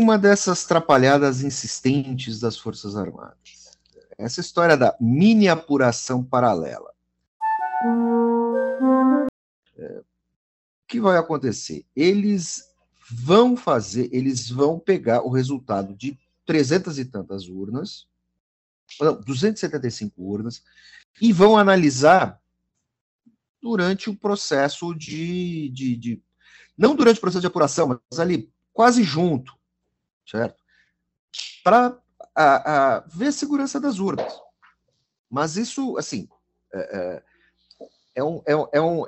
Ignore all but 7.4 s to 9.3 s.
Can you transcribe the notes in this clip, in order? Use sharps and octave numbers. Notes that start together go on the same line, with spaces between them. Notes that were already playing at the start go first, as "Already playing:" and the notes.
A5
F#5
A#3
C5
C4
D4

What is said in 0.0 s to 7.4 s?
uma dessas trapalhadas insistentes das Forças Armadas. Essa história da mini apuração paralela.